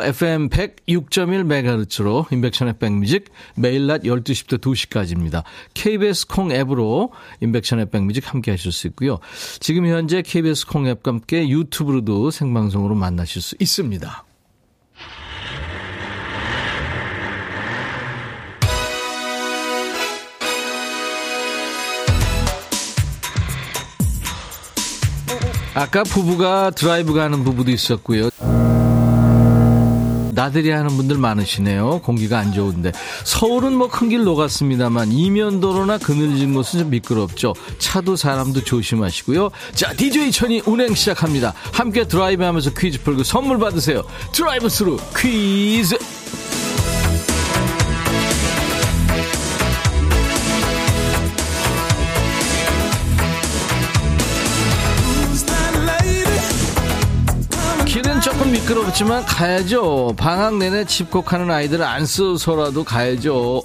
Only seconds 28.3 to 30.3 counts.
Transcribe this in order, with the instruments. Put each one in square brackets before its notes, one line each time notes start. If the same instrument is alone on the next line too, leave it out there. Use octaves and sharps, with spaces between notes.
[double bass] A#1 D#3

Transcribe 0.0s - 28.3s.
FM 106.1MHz로 인백션의 백뮤직 매일 낮 12시부터 2시까지입니다. KBS 콩 앱으로 인백션의 백뮤직 함께 하실 수 있고요. 지금 현재 KBS 콩 앱과 함께 유튜브로도 생방송으로 만나실 수 있습니다. 아까 부부가 드라이브 가는 부부도 있었고요.